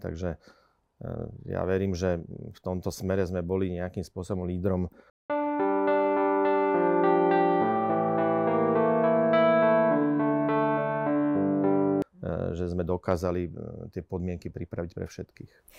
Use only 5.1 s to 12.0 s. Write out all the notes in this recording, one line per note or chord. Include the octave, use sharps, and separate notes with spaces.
D4
G3
D4
G3
D4
F3
G4
G4
A2
E3
E3
A#3
A3
E4
E4
A3
D3
A3
A3
D4
D3
G2
G3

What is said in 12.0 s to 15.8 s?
eh, že sme dokázali eh, tie podmienky pripraviť pre všetkých.